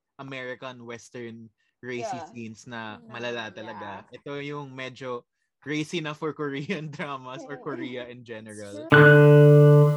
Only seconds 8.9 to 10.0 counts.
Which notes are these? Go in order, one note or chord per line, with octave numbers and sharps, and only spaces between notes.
D3 F#6